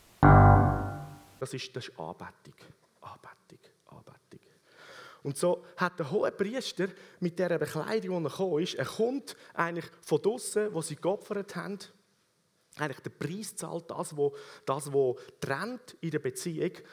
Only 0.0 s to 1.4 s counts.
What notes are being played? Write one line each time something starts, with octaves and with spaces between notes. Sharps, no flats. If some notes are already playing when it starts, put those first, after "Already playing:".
G1 G2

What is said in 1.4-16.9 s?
Das ist, das ist Anbetung. Anbetung, Anbetung. Und so hat der hohe Priester mit dieser Bekleidung, die er gekommen ist, er kommt eigentlich von draussen, wo sie geopfert haben, eigentlich der Preis zahlt, das, wo, das, wo trennt in der Beziehung